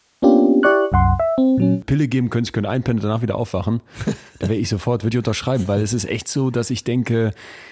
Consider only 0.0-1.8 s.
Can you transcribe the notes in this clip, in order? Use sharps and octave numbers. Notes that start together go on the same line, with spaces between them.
A#3 B3 C#4 D4 F4 G4
E4 G4 D5 C#6 F#6
C2 F#2 F#5 C6
E5
C4
A#2 F#3 C#4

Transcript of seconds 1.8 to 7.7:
Pille geben könntest, könnte einpennen und danach wieder aufwachen, da wäre ich sofort, würde ich unterschreiben, weil es ist echt so, dass ich denke,